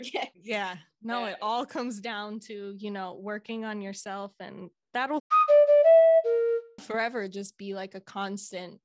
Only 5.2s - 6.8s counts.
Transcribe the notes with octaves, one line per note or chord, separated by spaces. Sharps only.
D#6
D5
D5
E5
A#4